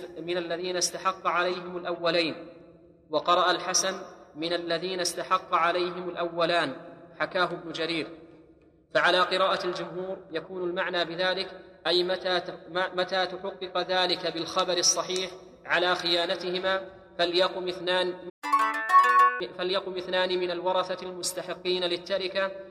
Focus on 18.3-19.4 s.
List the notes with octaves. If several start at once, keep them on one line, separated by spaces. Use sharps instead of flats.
D4 B5
C#6
A3 B5
A3
F#4 C#6
B5
B3
C#6
B3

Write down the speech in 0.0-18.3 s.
من الذين استحق عليهم الأولين وقرأ الحسن من الذين استحق عليهم الأولان حكاه ابن جرير. فعلى قراءة الجمهور يكون المعنى بذلك أي متى متى تحقق ذلك بالخبر الصحيح على خيانتهما فليقم اثنان